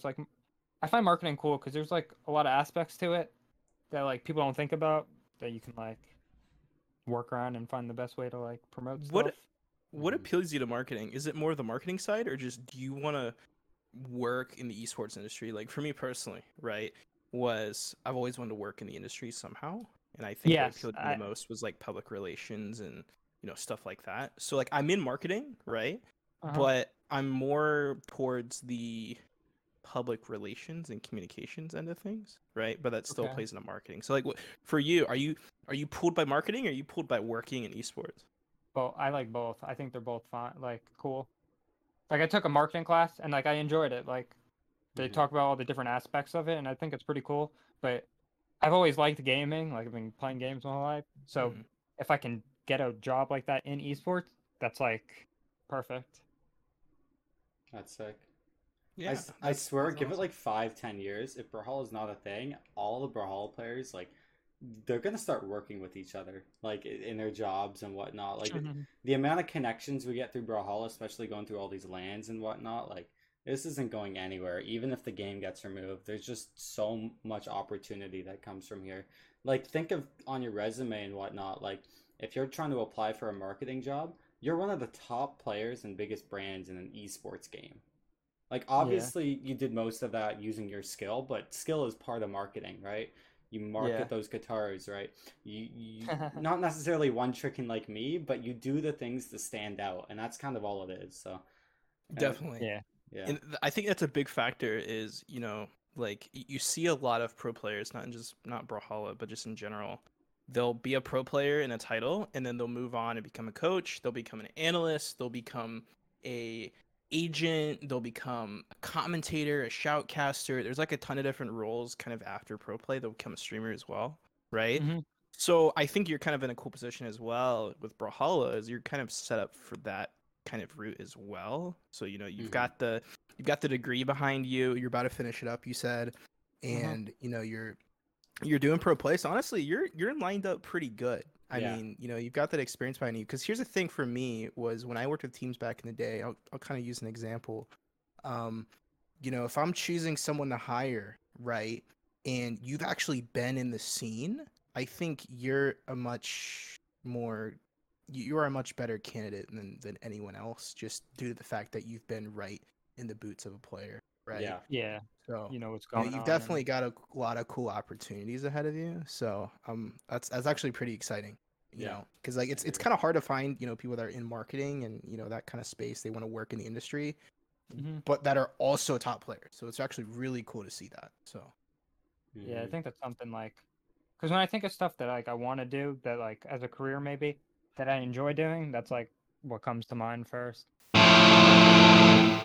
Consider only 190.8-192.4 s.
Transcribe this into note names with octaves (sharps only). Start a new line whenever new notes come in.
A2 F3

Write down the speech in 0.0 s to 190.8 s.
Like I find marketing cool because there's like a lot of aspects to it that like people don't think about that you can like work around and find the best way to like promote stuff. What- What Mhm. appeals you to marketing? Is it more the marketing side, or just do you want to work in the esports industry? Like for me personally, right? Was I've always wanted to work in the industry somehow, and I think Yes, what appealed to me I- the most was like public relations and you know stuff like that. So like I'm in marketing, right? Uh-huh. But I'm more towards the public relations and communications end of things, right? But that still Okay. plays into marketing. So like, what for you? Are you are you pulled by marketing, or are you pulled by working in esports? Well, I like both. I think they're both fine, like cool. Like I took a marketing class and like I enjoyed it. Like they Mhm. talk about all the different aspects of it, and I think it's pretty cool. But I've always liked gaming. Like I've been playing games my whole life. So Mhm. if I can get a job like that in esports, that's like perfect. That's sick. I Yeah, I, that's- swear, give it like five, ten years. If Brawlhalla is not a thing, all the Brawlhalla players, like they're gonna start working with each other, like in their jobs and whatnot. Like Mhm. the amount of connections we get through Brawlhalla, especially going through all these lands and whatnot, like this isn't going anywhere. Even if the game gets removed, there's just so much opportunity that comes from here. Like think of on your resume and whatnot. Like if you're trying to apply for a marketing job, you're one of the top players and biggest brands in an esports game. Like obviously you did most of that using your skill, but skill is part of marketing, right? You market Yeah. those guitars, right? You, you not necessarily one tricking like me, but you do the things to stand out, and that's kind of all it is. So Definitely. Yeah. yeah, And th- I think that's a big factor is, you know, like you see a lot of pro players, not just not Brawlhalla, but just in general. They'll be a pro player in a title and then they'll move on and become a coach, they'll become an analyst, they'll become a agent, they'll become a commentator, a shoutcaster. There's like a ton of different roles kind of after pro play. They'll become a streamer as well, right? Mhm. So I think you're kind of in a cool position as well with Brawlhalla, is you're kind of set up for that kind of route as well. So you know you've Mhm. got the you've got the degree behind you. You're about to finish it up. You said, Mhm. and you know you're you're doing pro play. So honestly, you're you're lined up pretty good. I Yeah. mean, you know, you've got that experience behind you. Because here's the thing for me was when I worked with teams back in the day. I'll I'll kind of use an example. Um, you know, if I'm choosing someone to hire, right, and you've actually been in the scene, I think you're a much more you you are a much better candidate than than anyone else just due to the fact that you've been right in the boots of a player, right? yeah, Yeah, So you know what's you know, going you've on. definitely got a lot of cool opportunities ahead of you. So um that's that's actually pretty exciting. You Yeah. know, because like it's it's kind of hard to find you know people that are in marketing and you know that kind of space. They want to work in the industry, Mhm. but that are also top players. So it's actually really cool to see that. So Yeah, I Mhm. think that's something like, because when I think of stuff that like I want to do that like as a career maybe that I enjoy doing, that's like what comes to mind first.